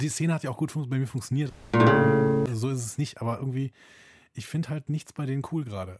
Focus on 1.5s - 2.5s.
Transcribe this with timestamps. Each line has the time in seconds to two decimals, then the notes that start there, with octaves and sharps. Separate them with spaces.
1.73 A#2
1.80 A2
1.87 C#3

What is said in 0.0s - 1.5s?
die Szene hat ja auch gut bei mir funktioniert.